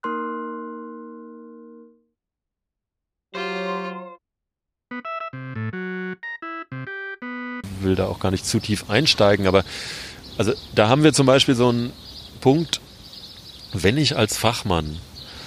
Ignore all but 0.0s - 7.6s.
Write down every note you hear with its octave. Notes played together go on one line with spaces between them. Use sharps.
A#3 D#4 A#4 C6 F6 F#6
F#3 F4 G4 C5
B3
E5
E5
C3
A2
F#3
A#5
E4
C3
G4
B3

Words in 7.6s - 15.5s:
will da auch gar nicht zu tief einsteigen, aber also da haben wir zum Beispiel so einen Punkt, wenn ich als Fachmann